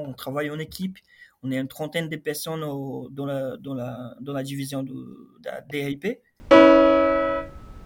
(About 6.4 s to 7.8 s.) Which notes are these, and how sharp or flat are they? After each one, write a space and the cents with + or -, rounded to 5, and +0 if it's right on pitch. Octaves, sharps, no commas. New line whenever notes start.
C#4 +0 E4 -30 B4 -5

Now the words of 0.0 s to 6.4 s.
On travaille en équipe, on est une trentaine de personnes dans, la, dans, la, dans la division de, de la DRIP.